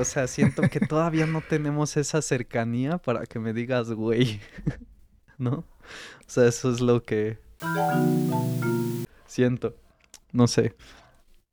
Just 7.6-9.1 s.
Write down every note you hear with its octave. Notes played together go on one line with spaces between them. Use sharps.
E3 E4 B5 F6 G6
G#4 D5 F#5 G5 A5
D3 F3 B3 D#4 F#4
B2 E5 A5
A#3 F4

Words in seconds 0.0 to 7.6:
sea, siento que todavía no tenemos esa cercanía para que me digas, güey, ¿no? O sea, eso es lo que